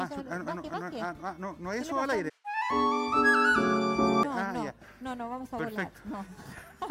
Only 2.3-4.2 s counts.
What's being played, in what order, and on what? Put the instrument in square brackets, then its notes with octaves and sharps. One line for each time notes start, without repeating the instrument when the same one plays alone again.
[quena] G#5
A5
B5
[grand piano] B3 D4 G#4 [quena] C#6
[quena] D6
[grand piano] B3 D4 G#4 [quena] E6
[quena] G#6
E6
F#6
[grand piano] C#3 F#3 A3 [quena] D6
[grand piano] C#3 F#3 A3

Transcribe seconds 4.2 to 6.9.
No, ah, no, ya. no, no, vamos a volar.